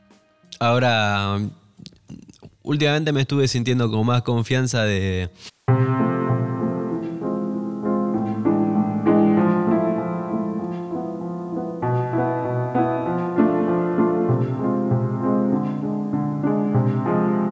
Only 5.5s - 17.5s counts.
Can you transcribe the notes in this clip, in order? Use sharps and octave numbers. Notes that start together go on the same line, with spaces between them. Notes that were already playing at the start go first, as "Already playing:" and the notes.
C3
F3 A3
C3
F3 A3
E3
G#3 C4 F4
E3
G#3 C4 F4
A2
E3 G#3 D4
A2
E3 G#3 D4
F3
A3 E4
F3
A3 E4
F3
B3 E4
F3
B3 E4
B2
E4
B3
B2
B3 E4
F3
A3 D4 F4
F3
A3 D4 F4
C3
G#3 C4 F4
C3
G#3 C4 F4
D3
G#3 D4
D3
G#3 D4
C3
F3 G#3